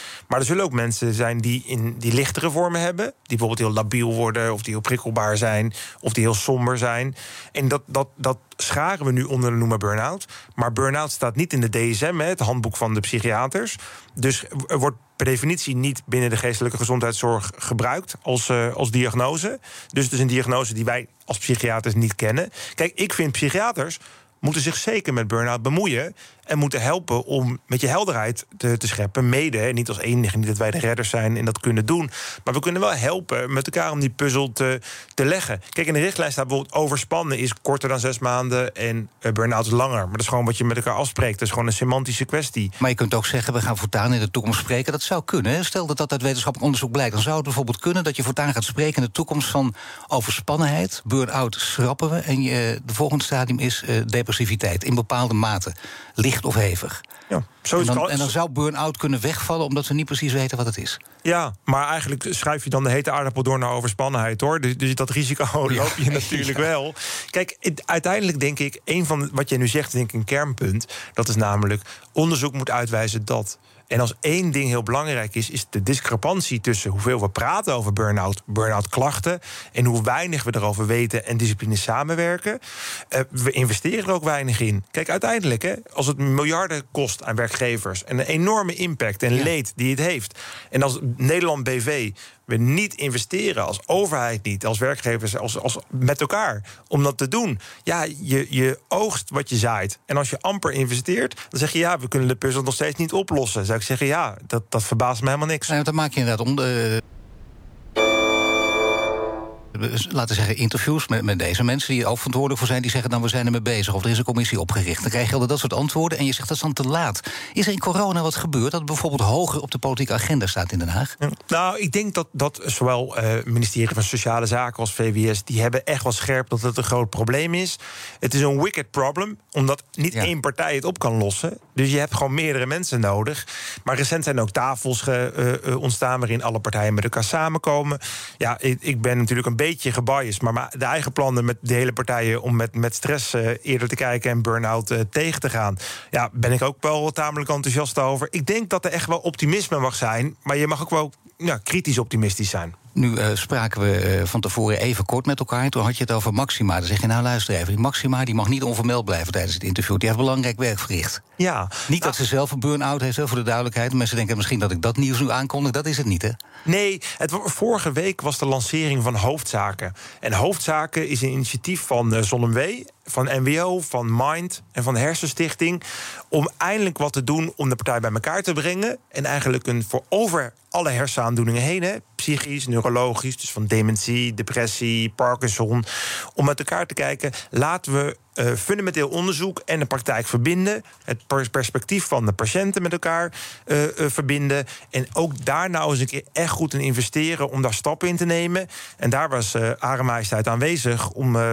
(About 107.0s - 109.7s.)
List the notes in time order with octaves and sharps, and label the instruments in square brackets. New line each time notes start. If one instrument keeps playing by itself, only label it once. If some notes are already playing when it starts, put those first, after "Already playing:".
[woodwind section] F2 A2 [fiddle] D6